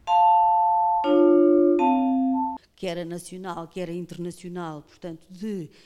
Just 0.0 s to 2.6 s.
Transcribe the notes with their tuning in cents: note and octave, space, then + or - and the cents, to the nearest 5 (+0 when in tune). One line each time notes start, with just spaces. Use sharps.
F5 +0 A5 +5 C6 +0
D4 +30 F4 +0 C#5 +0
C4 +0 F5 +0 A5 +10